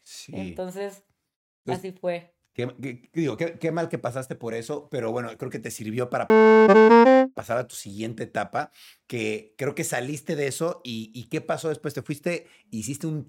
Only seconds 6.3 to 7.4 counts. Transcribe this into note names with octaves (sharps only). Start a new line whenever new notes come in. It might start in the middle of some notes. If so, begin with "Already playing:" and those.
Already playing: A3
G3
A3
A#3
C4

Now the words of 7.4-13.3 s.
pasar a tu siguiente etapa, que creo que saliste de eso y, y qué pasó después, te fuiste, hiciste un